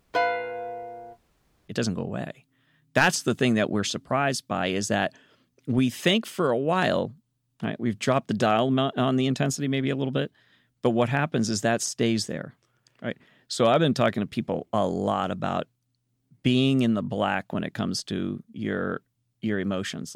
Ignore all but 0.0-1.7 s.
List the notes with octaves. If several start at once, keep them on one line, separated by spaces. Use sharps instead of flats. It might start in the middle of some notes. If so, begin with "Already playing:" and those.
A#2 B4 F5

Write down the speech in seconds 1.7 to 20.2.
It doesn't go away. That's the thing that we're surprised by is that we think for a while, right, we've dropped the dial on the intensity maybe a little bit, but what happens is that stays there, right? So I've been talking to people a lot about being in the black when it comes to your your emotions.